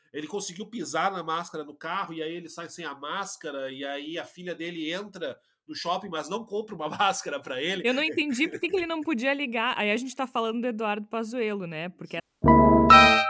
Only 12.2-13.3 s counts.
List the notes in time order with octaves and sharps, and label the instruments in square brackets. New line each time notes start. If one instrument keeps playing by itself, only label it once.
[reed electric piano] D2 A#3 B5 [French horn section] C3 G#3 E4
[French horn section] A2 [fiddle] D#5 G5 [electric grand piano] E6